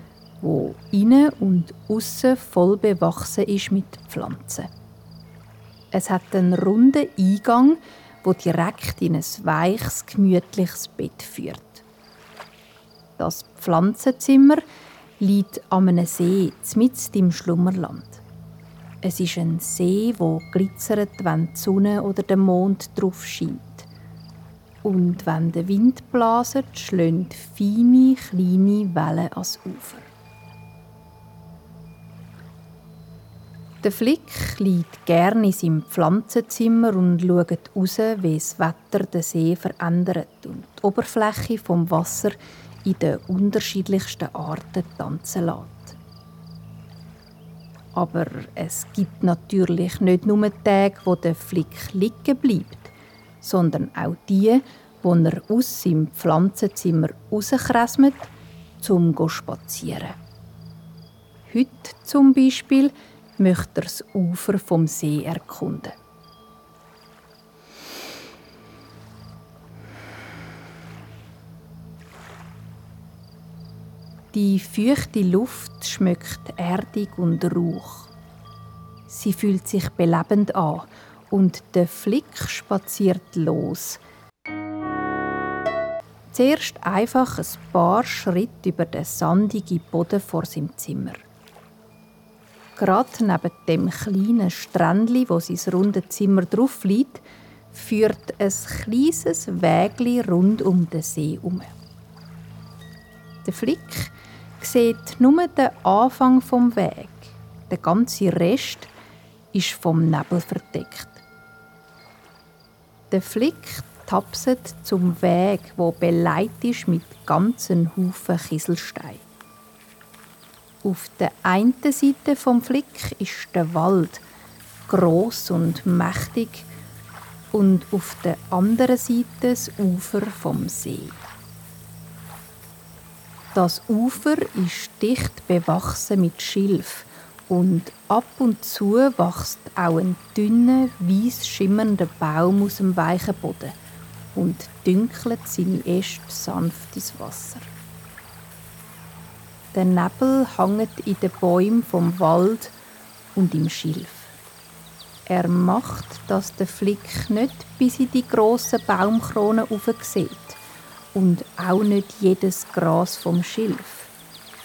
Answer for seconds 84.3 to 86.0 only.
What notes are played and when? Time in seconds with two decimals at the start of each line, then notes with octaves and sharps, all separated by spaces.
84.46 G#2 D#4 C#7
84.82 C#2 F#4
85.66 E5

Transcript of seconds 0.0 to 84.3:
wo innen und außen voll bewachsen ist mit Pflanzen. Es hat einen runden Eingang, wo direkt in ein weiches, gemütliches Bett führt. Das Pflanzenzimmer liegt an einem See, mitten im Schlummerland. Es ist ein See, wo glitzert, wenn die Sonne oder der Mond drauf scheint. Und wenn der Wind blaset, schlönt feine, kleine Wellen ans Ufer. Der Flick liegt gerne in seinem Pflanzenzimmer und schaut raus, wie das Wetter den See verändert und die Oberfläche vom Wasser in den unterschiedlichsten Arten tanzen lässt. Aber es gibt natürlich nicht nur Tage, wo der Flick liegen bleibt sondern auch die, die er aus seinem Pflanzenzimmer rauskresmet, zum zu spazieren. Heute zum Beispiel möchte er das Ufer vom See erkunden. Die feuchte Luft schmeckt erdig und rauch. Sie fühlt sich belebend an und der Flick spaziert los.